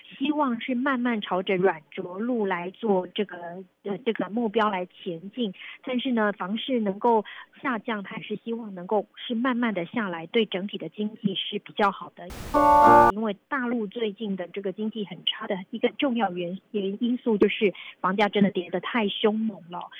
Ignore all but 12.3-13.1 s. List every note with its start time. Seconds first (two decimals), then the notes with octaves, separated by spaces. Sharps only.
12.54 D4 C#5 F5
12.82 A#2 D4 F5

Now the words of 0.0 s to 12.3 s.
希望是慢慢朝着软着陆来做这个呃这个目标来前进。但是呢，房市能够下降，还是希望能够是慢慢的下来，对整体的经济是比较好的。